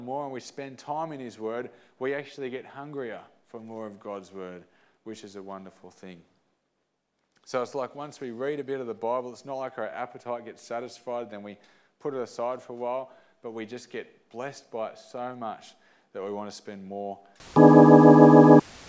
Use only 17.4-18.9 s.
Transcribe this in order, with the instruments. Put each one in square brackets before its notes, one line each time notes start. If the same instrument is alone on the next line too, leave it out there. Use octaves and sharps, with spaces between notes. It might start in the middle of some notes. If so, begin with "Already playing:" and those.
[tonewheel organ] D#3 B3 D4 G#4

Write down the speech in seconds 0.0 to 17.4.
more, and we spend time in his word, we actually get hungrier for more of God's word, which is a wonderful thing. So it's like once we read a bit of the Bible, it's not like our appetite gets satisfied, then we put it aside for a while, but we just get blessed by it so much that we want to spend more